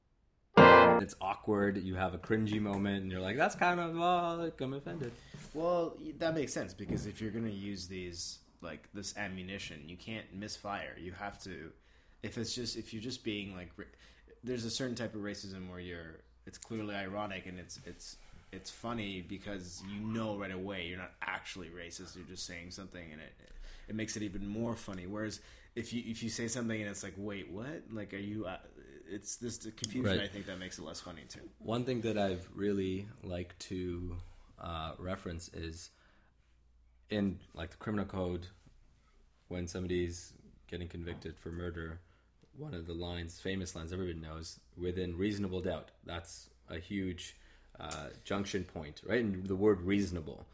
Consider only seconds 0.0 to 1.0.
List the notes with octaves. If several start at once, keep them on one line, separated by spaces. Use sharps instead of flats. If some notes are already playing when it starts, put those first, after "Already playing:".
F1 A#1 F2 A#3 G4 B4 C5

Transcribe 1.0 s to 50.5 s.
It's awkward. You have a cringy moment, and you're like, "That's kind of well, like, I'm offended." Well, that makes sense because if you're going to use these like this ammunition, you can't misfire. You have to. If it's just if you're just being like, there's a certain type of racism where you're. It's clearly ironic and it's it's it's funny because you know right away you're not actually racist. You're just saying something and it it makes it even more funny. Whereas if you if you say something and it's like, wait, what? Like, are you? Uh, it's this the confusion. Right. I think that makes it less funny too. One thing that I've really liked to uh, reference is in like the criminal code when somebody's getting convicted for murder. One of the lines, famous lines, everybody knows, within reasonable doubt. That's a huge uh, junction point, right? And the word reasonable.